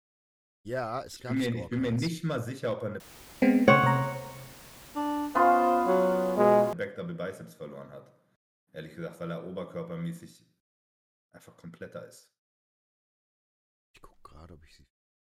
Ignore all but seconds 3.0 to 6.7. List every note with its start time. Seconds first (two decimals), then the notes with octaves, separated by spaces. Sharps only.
3.42 G#3 B3 C4
3.68 C#3 A3 C#4 C5 C#5 F#5
3.83 C3 A#5
4.96 D4
5.35 B3 C#4 F4 C5
5.87 F#3
6.37 B2 G#3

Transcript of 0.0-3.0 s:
Ja, es Ich gab bin, mir, ich bin mir nicht mal sicher, ob er eine